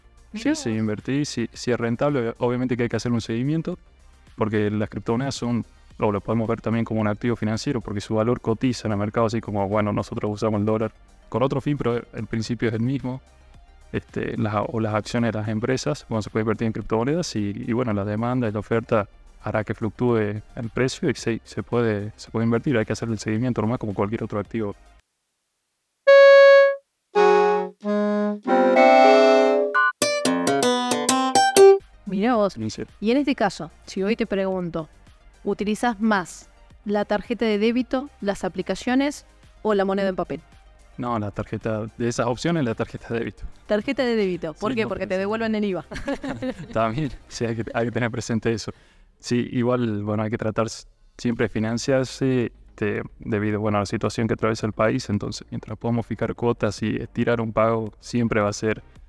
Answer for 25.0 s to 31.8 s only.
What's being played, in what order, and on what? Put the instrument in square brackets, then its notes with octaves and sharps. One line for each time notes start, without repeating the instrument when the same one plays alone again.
[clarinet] C#5
[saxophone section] F#3 F#4 G#4
G#3
[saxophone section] G3 C4 [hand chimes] B3 F4 C5
[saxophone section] C4 D4 E5 [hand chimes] G5 B6 C#7
[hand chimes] G#4 D5
C6 D6 F#6
[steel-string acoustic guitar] D5
F2
C#3
B3
D3
C4
G5
G4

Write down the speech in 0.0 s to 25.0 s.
Sí, sí, invertir, sí, sí es rentable. Obviamente que hay que hacer un seguimiento, porque las criptomonedas son, o lo podemos ver también como un activo financiero, porque su valor cotiza en el mercado, así como, bueno, nosotros usamos el dólar con otro fin, pero el principio es el mismo. Este, las, o las acciones de las empresas, bueno, se puede invertir en criptomonedas y, y bueno, la demanda y la oferta hará que fluctúe el precio y se, se puede, se puede invertir. Hay que hacer el seguimiento normal como cualquier otro activo